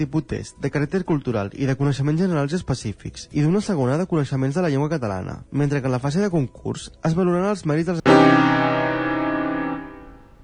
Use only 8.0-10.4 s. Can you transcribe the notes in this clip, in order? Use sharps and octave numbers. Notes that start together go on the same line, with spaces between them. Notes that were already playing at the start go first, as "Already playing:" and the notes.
C3 E3 C#4 D#4 G4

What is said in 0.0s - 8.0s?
tipus test, de caràcter cultural i de coneixements generals específics, i d'una segona de coneixements de la llengua catalana, mentre que en la fase de concurs es valoraran els mèrits dels